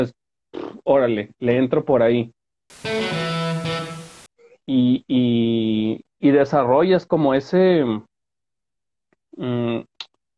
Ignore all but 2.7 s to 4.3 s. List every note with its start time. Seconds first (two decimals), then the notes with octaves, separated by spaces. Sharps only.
2.85 A3
2.98 F#3
3.12 E3
3.65 E3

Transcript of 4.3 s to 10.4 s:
Y, y desarrollas como ese, mm,